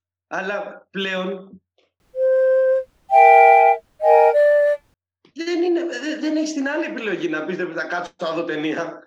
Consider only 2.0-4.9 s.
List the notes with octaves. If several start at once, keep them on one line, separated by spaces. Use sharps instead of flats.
C5
A#4 E5 G5 G#5
A#4 D#5 G5 G#5
D5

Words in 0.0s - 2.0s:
Αλλά πλέον